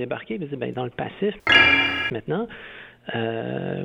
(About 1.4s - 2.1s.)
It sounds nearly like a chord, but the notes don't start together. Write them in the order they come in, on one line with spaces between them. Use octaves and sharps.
C7 G#6 F7 D7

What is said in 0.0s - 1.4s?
débarquer et dire, ben, dans le passif,